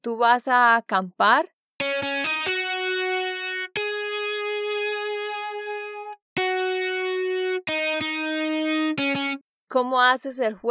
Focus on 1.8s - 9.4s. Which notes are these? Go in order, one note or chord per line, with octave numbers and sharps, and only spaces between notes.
C#4
C#4
D#4
F#4
G#4
F#4
D#4
D#4
C#4
C#4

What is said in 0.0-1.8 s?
tú vas a acampar